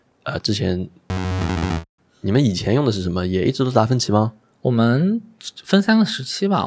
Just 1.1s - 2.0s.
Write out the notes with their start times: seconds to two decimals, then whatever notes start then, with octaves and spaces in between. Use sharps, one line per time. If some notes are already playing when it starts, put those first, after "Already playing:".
Already playing: F#2
1.41 E2
1.48 F#2
1.56 E2
1.63 F#2
1.70 E2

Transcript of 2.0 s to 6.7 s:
你们以前用的是什么？也一直都是达芬奇吗我们分三个时期吧。